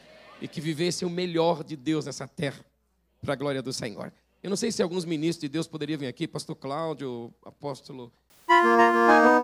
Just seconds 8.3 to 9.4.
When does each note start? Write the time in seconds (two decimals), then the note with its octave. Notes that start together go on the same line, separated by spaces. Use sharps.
8.49 F4 B5
8.64 A#3
8.78 F4 A#5
8.93 A#3
9.08 D#4 G#5
9.23 B3